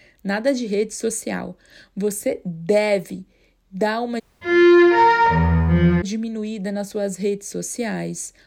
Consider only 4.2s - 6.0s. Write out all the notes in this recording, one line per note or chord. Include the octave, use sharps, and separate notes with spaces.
F4
A#4
E2
F3